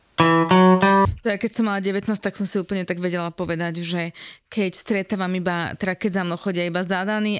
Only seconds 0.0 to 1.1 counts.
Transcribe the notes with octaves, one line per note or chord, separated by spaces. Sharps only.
E3
F#3
G3